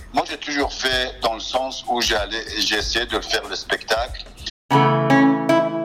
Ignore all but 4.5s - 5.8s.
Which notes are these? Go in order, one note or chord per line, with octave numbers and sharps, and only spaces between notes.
C#3 E3 A3 B3
C#4
E4